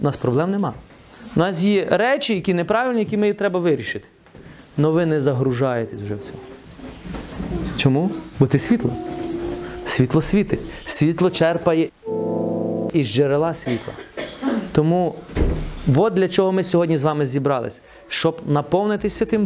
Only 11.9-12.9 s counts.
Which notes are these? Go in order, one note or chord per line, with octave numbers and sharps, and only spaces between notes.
A2 F3 B3 A4